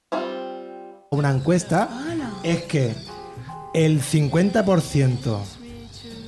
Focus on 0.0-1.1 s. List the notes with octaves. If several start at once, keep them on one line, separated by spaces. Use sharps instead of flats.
G3 C4 F4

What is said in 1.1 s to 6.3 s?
una encuesta, es que el 50%,